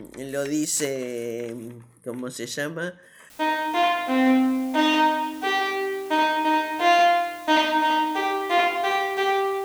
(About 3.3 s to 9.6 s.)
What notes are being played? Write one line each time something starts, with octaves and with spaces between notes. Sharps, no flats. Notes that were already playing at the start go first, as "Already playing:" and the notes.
D#4
F4
C4
D#4
G4
D#4
D#4
F4
D#4
D#4
G4
F4
G4
G4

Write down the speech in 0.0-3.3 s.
lo dice, ¿cómo se llama?